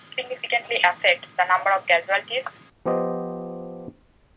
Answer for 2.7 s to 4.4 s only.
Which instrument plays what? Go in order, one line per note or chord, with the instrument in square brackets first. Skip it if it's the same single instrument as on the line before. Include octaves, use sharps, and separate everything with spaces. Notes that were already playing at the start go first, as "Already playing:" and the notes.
[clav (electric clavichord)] F3 B3 G4 C5 D#5